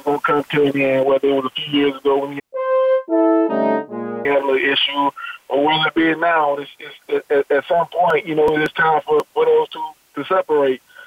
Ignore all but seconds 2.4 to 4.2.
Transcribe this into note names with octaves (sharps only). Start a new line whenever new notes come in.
C5
E4 A4
D3 G3 A3 C#4 D#4
A#2 G#3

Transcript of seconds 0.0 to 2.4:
going to come to an end, whether it was a few years ago when he